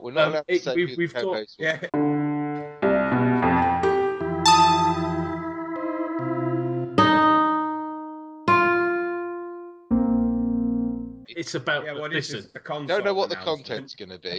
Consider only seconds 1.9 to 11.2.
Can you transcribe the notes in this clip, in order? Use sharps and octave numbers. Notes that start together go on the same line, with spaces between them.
D3
C2
B2
F2
G5
G4
F2 E3 E4 G4
A5 D#6
D#4 C5
C3 F4
D#4
F4
A#1 A#3 C4